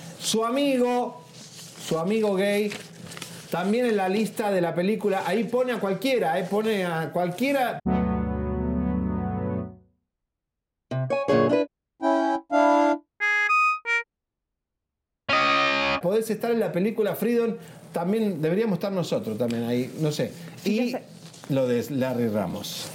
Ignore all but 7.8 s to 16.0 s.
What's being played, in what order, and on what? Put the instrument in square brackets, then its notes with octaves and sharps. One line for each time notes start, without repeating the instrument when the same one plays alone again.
[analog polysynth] D2 G2 B2 F#3 A3 B3
[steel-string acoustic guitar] C3
C#5 G#5
F#2 A#2 D3 G#4 C#5
D4 E4 G#4 B4
[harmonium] C#4 E4 G5
D4 E4 F5
[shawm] G#4
D#6
A#4
[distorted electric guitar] C#4 D#5